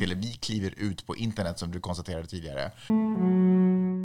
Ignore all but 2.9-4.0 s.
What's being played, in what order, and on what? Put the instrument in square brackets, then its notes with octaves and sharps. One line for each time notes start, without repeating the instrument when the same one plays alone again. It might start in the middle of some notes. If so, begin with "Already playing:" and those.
Already playing: [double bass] A3
F#3